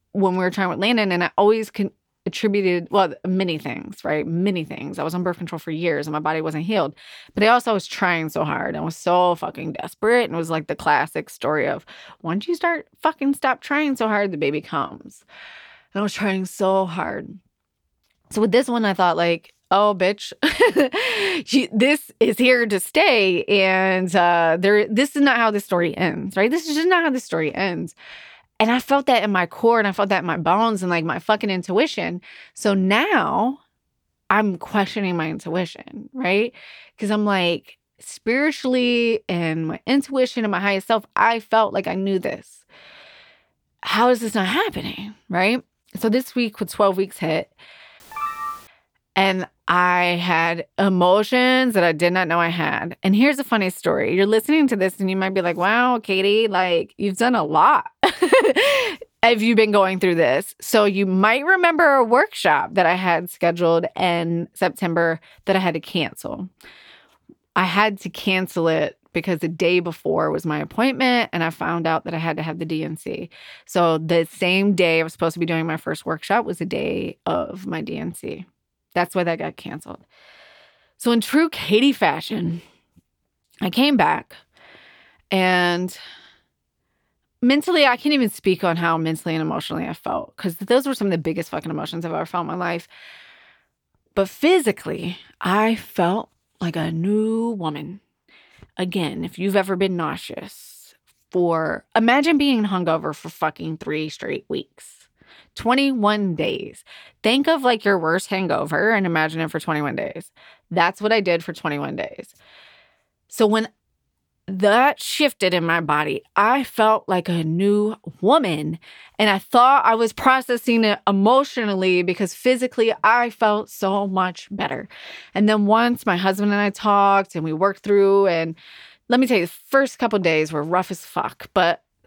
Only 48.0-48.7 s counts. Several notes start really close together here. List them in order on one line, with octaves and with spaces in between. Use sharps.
A5 D6 E6 A#6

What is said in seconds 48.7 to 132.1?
and I had emotions that I did not know I had. And here's a funny story. You're listening to this and you might be like, wow, Katie, like you've done a lot. have you been going through this? So you might remember a workshop that I had scheduled in September that I had to cancel. I had to cancel it because the day before was my appointment and I found out that I had to have the D&C. So the same day I was supposed to be doing my first workshop was the day of my D&C. That's why that got canceled. So in true Katie fashion, I came back and mentally, I can't even speak on how mentally and emotionally I felt because those were some of the biggest fucking emotions I've ever felt in my life. But physically, I felt like a new woman. Again, if you've ever been nauseous for, imagine being hungover for fucking three straight weeks. 21 days. Think of like your worst hangover and imagine it for 21 days. That's what I did for 21 days. So when that shifted in my body. I felt like a new woman. And I thought I was processing it emotionally because physically I felt so much better. And then once my husband and I talked and we worked through, and let me tell you, the first couple days were rough as fuck, but